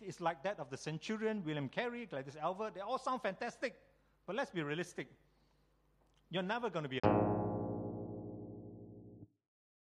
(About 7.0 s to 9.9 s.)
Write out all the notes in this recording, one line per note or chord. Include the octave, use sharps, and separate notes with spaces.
A#1 G#2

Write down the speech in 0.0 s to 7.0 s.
is like that of the centurion, William Carey, Gladys Aylward. They all sound fantastic. But let's be realistic. You're never going to be